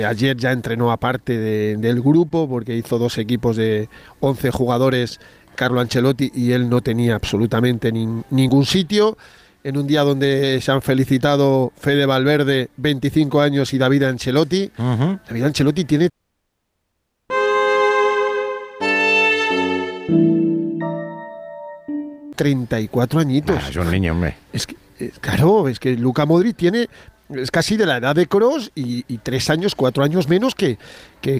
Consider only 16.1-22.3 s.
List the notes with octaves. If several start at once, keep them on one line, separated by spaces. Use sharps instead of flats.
G#4 C5
G2 A4 A5
F#2
E3 G3 A3 D4 E4
D5 E5 A#5 A#6
D4